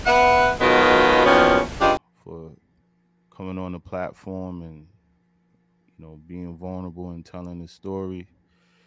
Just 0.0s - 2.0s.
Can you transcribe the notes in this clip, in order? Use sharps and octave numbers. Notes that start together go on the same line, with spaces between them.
B3 B4 E5 F#5
B2 D#3 F#3 G#3 B3 F4
E2 B2 D#3 F3 A#3 C#4
G2 C#3 G3 D4 F4 D#5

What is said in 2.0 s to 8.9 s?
for coming on the platform and you know being vulnerable and telling the story.